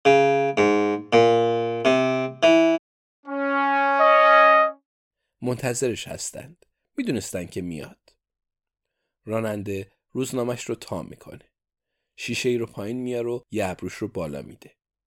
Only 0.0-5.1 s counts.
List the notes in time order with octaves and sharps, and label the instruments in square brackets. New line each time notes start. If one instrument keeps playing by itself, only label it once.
[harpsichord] C#3
G#2
A#2
C3
E3
[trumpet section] C#4
[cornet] D#5